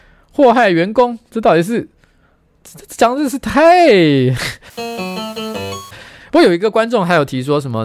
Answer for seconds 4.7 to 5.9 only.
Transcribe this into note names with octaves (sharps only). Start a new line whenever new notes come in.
A#3
F#3
A3
A3
G2
C#6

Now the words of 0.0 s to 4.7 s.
祸害员工？这到底是讲的是太……